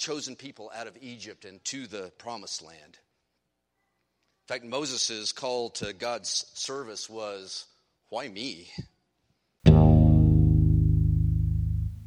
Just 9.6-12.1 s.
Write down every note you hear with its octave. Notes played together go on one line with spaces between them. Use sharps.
G#1 D#2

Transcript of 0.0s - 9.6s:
chosen people out of Egypt and to the promised land. In fact, Moses' call to God's service was, Why me?